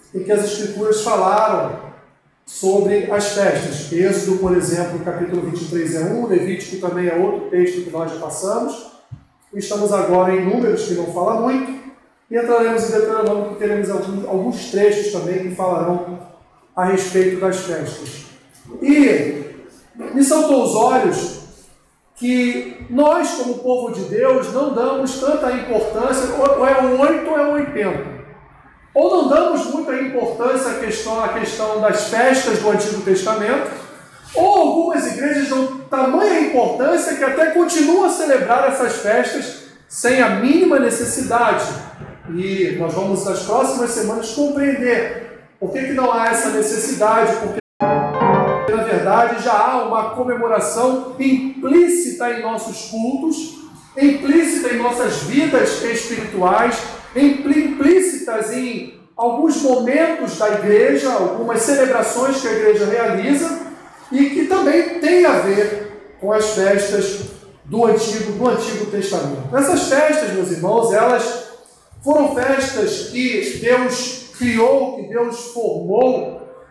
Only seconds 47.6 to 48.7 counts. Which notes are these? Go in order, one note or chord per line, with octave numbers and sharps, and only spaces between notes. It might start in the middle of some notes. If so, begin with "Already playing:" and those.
F2 D3 G#3 D4 G#5
C5
D2 D3 G3 A#4
D5
C5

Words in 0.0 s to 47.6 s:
em que as Escrituras falaram sobre as festas. Êxodo, por exemplo, capítulo 23 é um, Levítico também é outro texto que nós já passamos. Estamos agora em Números, que não fala muito, e entraremos em Deuteronômio, que teremos alguns, trechos também que falarão a respeito das festas. E me saltou os olhos que nós, como povo de Deus, não damos tanta importância, ou é o 8 ou é o 80. Ou não damos muita importância à questão, à questão das festas do Antigo Testamento, ou algumas igrejas dão tamanha importância que até continuam a celebrar essas festas sem a mínima necessidade. E nós vamos nas próximas semanas compreender por que, que não há essa necessidade, porque